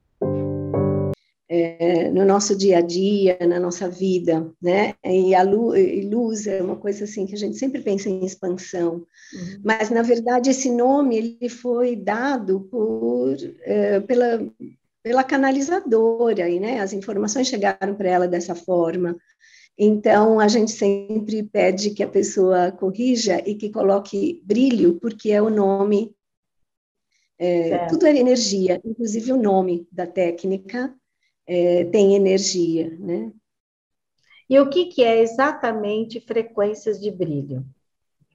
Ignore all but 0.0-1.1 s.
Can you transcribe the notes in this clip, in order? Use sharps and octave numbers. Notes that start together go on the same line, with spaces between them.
G2 D3 G3 C5
G2 D3 G3 C#5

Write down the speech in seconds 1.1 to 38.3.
é, no nosso dia a dia, na nossa vida, né? E a luz, e luz, é uma coisa assim que a gente sempre pensa em expansão, uhum. mas na verdade esse nome ele foi dado por é, pela pela canalizadora e né? As informações chegaram para ela dessa forma. Então a gente sempre pede que a pessoa corrija e que coloque brilho, porque é o nome é, tudo é energia, inclusive o nome da técnica é, tem energia, né? E o que, que é exatamente frequências de brilho?